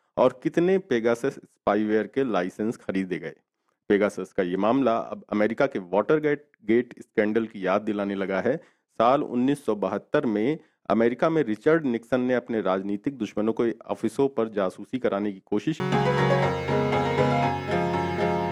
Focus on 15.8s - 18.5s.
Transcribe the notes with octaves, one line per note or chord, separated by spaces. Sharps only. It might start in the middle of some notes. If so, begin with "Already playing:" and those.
Already playing: C#3 F#3
C#2 G#4
B4
C#3 F#3 A#4
C#5
F2 A#4
C#3 G#3 B3 A#4
F2 G#4
A#4
C#3 G#3 B3 B4
F5
F#2 G#5
F3 G#3
F#2
F3 G#3